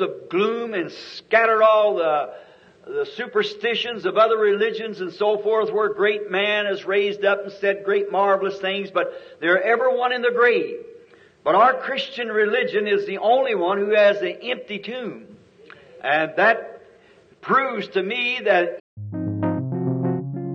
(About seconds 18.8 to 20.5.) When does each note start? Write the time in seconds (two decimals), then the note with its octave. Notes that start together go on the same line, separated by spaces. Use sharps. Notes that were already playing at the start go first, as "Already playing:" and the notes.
18.97 G#2
19.12 F3 C4 D#4
19.27 G#2
19.43 F3 C4 D#4
19.57 C3
19.72 F3 C4 F#4
19.87 C3
20.03 F3 C4 F#4
20.17 C#3
20.33 F#3 C#4 F4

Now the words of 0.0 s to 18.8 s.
of gloom and scattered all the, the superstitions of other religions and so forth where great man has raised up and said great marvelous things, but they're ever one in the grave. But our Christian religion is the only one who has the empty tomb. And that proves to me that